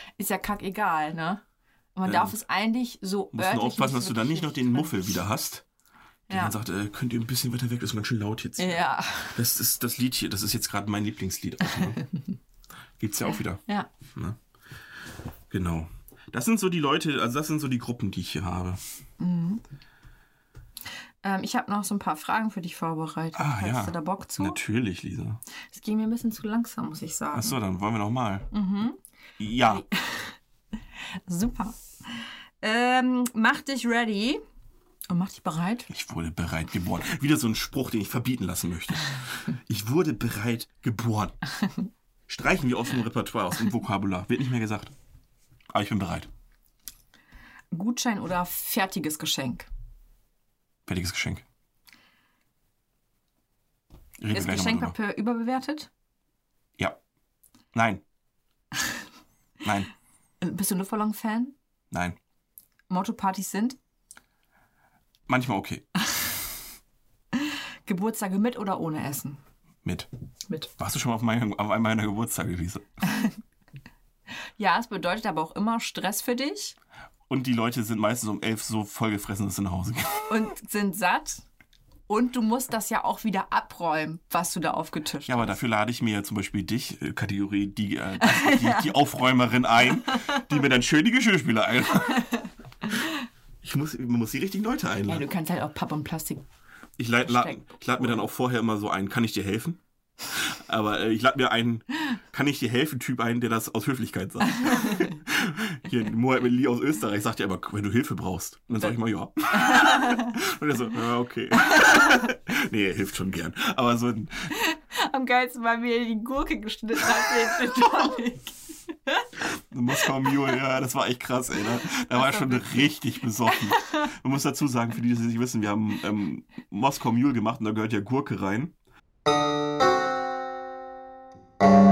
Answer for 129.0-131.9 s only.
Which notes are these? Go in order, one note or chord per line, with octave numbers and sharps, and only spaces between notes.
D3 D#6
C4 F#4
G2 C#3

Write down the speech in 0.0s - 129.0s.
ist ja kackegal, ne? Und man Ja. darf es eigentlich so Musst nur örtlich aufpassen, nicht dass du dann nicht noch den Muffel wieder hast. Der Ja. dann sagt, äh, könnt ihr ein bisschen weiter weg, das ist ganz schön laut jetzt. Ja, Das ist das Lied hier, das ist jetzt gerade mein Lieblingslied. Auch, ne? Gibt's ja auch wieder. ja. Genau. Das sind so die Leute, also das sind so die Gruppen, die ich hier habe. Ähm, ich habe noch so ein paar Fragen für dich vorbereitet. Ah, Hast ja. du da Bock zu? Natürlich, Lisa. Es ging mir ein bisschen zu langsam, muss ich sagen. Achso, dann wollen wir noch mal. Mhm. Ja, Super. Ähm, mach dich ready. Und mach dich bereit. ich wurde bereit geboren. Wieder so ein Spruch, den ich verbieten lassen möchte. Ich wurde bereit geboren. Streichen wir aus dem Repertoire, aus dem Vokabular. Wird nicht mehr gesagt. Aber ich bin bereit. Gutschein oder fertiges Geschenk? Fertiges Geschenk. Reden Ist. Geschenkpapier überbewertet? Ja. Nein. Nein. Bist du Luftballon-Fan? Nein. Motto-Partys sind? Manchmal okay. Geburtstage mit oder ohne Essen? Mit. Mit. Warst du schon mal auf, meinem, auf einem meiner Geburtstage, Lisa? Ja, es bedeutet aber auch immer Stress für dich Und die Leute sind meistens um elf so vollgefressen, dass sie nach Hause gehen. und sind satt. Und du musst das ja auch wieder abräumen, was du da aufgetischt Ja, aber dafür lade ich mir zum Beispiel dich, äh, Kategorie die, äh, die, die Aufräumerin ein, die mir dann schön die Geschirrspüler ein. Ich muss, man muss die richtigen Leute Ja, einladen. du kannst halt auch Papp und Plastik. Ich lade lad, lad mir dann auch vorher immer so ein, kann ich dir helfen? Aber äh, ich lade mir einen, kann ich dir helfen, Typ ein, der das aus Höflichkeit sagt. Hier, Mohamed Lee aus Österreich sagt ja immer, wenn du Hilfe brauchst. Und dann sage ich mal, ja. Und er so, ja, okay. nee, er hilft schon gern. Aber so ein, Am geilsten war, er die Gurke geschnitten hat, den Tonic. Moskau Mule, ja, das war echt krass, ey. Da, da war er schon richtig besoffen. Man muss dazu sagen, für die, die das nicht wissen, wir haben ähm, Moskau Mule gemacht und da gehört ja Gurke rein.